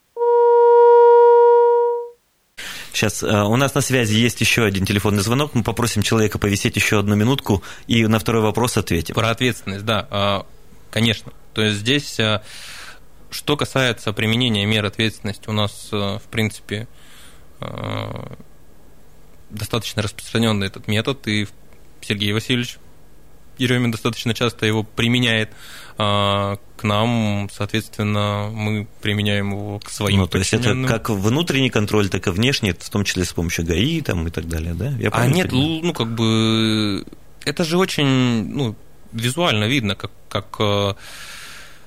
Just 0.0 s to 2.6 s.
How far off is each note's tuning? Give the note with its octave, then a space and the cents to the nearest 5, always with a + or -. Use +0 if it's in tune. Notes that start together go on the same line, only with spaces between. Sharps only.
A#4 +35